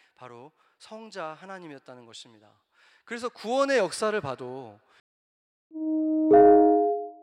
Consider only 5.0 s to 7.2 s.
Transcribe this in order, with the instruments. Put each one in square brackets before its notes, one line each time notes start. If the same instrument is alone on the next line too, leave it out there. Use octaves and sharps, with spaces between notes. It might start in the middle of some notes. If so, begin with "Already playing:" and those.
[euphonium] D#4
[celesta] G#4 F5